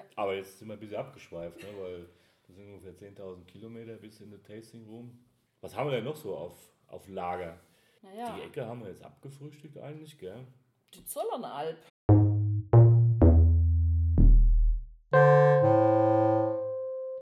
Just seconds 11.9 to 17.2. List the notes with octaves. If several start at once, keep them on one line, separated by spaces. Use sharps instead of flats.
G#2
A#2
E2
D#1
D3 C5
A2